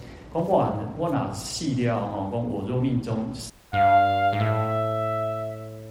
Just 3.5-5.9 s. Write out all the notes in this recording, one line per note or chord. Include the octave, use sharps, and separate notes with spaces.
G2 F5
G#2
A2 E5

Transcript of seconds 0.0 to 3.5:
公我我哪细料哈？公我若命中